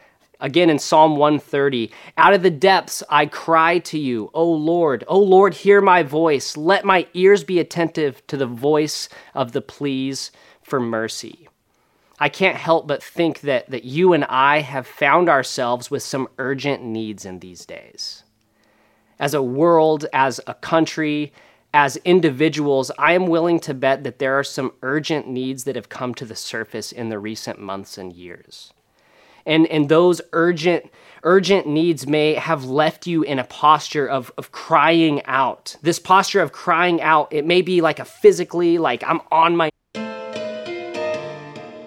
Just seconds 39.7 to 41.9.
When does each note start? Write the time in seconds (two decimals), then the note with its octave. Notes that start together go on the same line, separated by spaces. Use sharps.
39.95 A3 C5
40.33 B4 D#5
40.66 F4 B4 C5
40.94 G2 A#4 D#5 A5
41.14 D3
41.56 D#2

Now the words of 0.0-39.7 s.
Again in Psalm 130, out of the depths I cry to you, O Lord. O Lord, hear my voice. Let my ears be attentive to the voice of the pleas for mercy. I can't help but think that, that you and I have found ourselves with some urgent needs in these days. As a world, as a country, as individuals, I am willing to bet that there are some urgent needs that have come to the surface in the recent months and years. And, and those urgent, urgent needs may have left you in a posture of, of crying out. This posture of crying out, it may be like a physically, like I'm on my